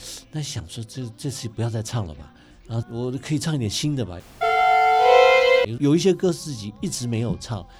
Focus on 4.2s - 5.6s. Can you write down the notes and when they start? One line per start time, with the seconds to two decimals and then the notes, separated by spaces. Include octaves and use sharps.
4.42 A4 F5 F#5
5.00 B4 C5